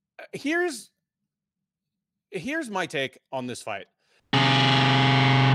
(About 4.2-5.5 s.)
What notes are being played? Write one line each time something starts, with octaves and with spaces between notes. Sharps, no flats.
C3 G#4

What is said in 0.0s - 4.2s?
here's here's my take on this fight.